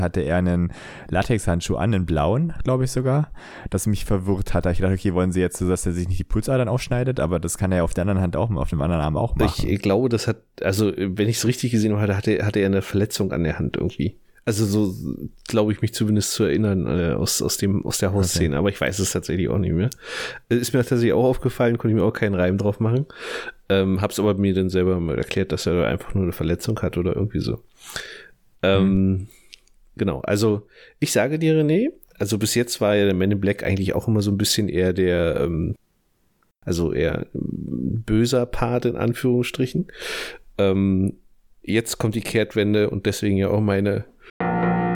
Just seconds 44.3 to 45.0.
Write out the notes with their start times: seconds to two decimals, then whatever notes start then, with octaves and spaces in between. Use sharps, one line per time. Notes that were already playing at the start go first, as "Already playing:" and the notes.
44.40 A#1
44.63 A#1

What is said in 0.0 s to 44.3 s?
hatte er einen Latexhandschuh an, einen blauen, glaube ich sogar, das mich verwirrt hat. Ich dachte, okay, wollen sie jetzt so, dass er sich nicht die Pulsadern aufschneidet, aber das kann er ja auf der anderen Hand auch, auf dem anderen Arm auch machen. Ich, ich glaube, das hat, also wenn ich es richtig gesehen habe, hatte, hatte er eine Verletzung an der Hand irgendwie. Also so glaube ich mich zumindest zu erinnern äh, aus, aus, dem, aus der Hausszene, okay. aber ich weiß es tatsächlich auch nicht mehr. Äh, ist mir tatsächlich auch aufgefallen, konnte ich mir auch keinen Reim drauf machen. Ähm, hab's aber mir dann selber mal erklärt, dass er einfach nur eine Verletzung hat oder irgendwie so. Ähm, mhm. Genau, also ich sage dir, René, also bis jetzt war ja der Man in Black eigentlich auch immer so ein bisschen eher der, ähm, also eher böser Part in Anführungsstrichen. Ähm, jetzt kommt die Kehrtwende und deswegen ja auch meine